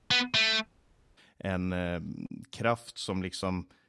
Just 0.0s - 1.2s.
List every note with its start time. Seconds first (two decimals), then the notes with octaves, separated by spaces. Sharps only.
0.11 B3
0.34 A3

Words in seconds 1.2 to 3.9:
en eh, kraft som liksom